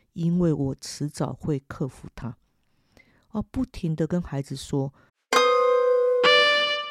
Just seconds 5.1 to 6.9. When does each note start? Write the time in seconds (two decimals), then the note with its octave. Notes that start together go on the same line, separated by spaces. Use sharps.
5.33 B4 C5 D#6
6.24 D5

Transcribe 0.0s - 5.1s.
因为我迟早会克服它。哦，不停的跟孩子说，